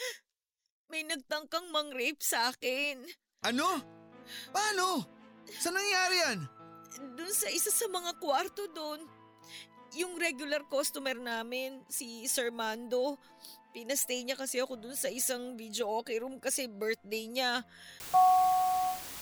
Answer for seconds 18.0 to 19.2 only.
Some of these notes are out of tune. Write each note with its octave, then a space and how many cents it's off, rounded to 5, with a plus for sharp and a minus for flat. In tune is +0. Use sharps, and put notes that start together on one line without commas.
F#5 +0 C#6 +0